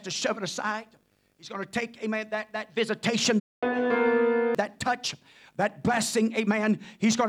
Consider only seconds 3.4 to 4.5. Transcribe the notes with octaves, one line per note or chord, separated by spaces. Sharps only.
B3
A#3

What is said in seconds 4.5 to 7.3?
that touch, that blessing, amen. He's going